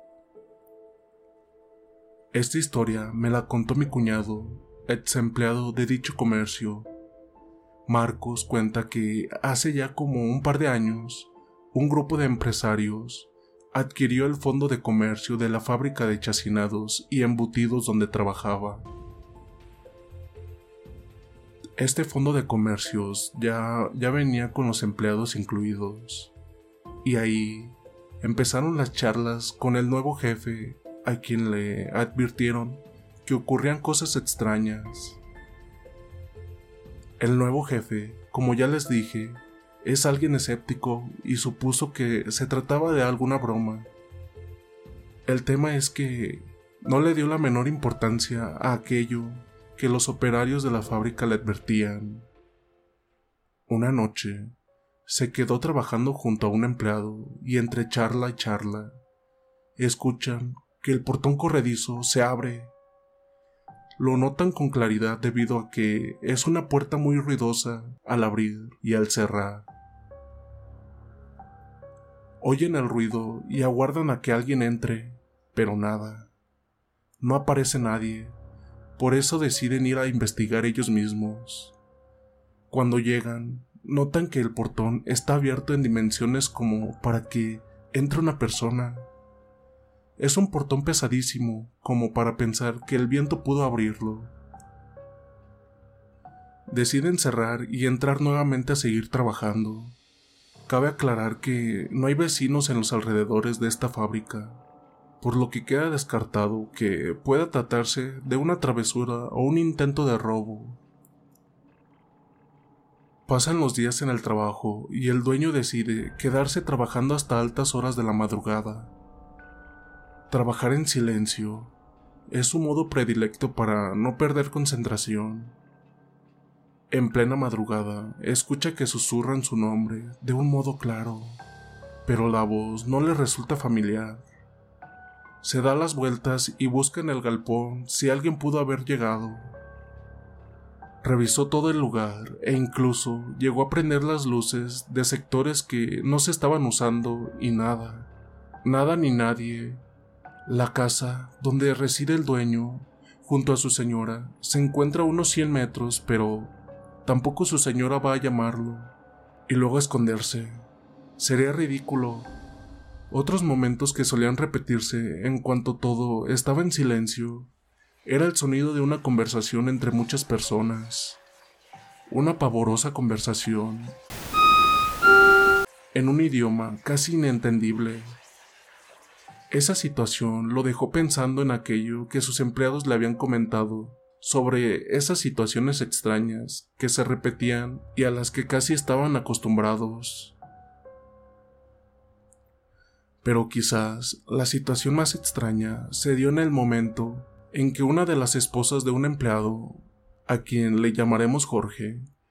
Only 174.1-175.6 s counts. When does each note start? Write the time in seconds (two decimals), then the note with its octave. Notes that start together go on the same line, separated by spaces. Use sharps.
174.34 D#6
175.03 G4 F6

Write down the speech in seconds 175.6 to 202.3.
en un idioma casi inentendible. Esa situación lo dejó pensando en aquello que sus empleados le habían comentado sobre esas situaciones extrañas que se repetían y a las que casi estaban acostumbrados. Pero quizás la situación más extraña se dio en el momento en que una de las esposas de un empleado, a quien le llamaremos Jorge,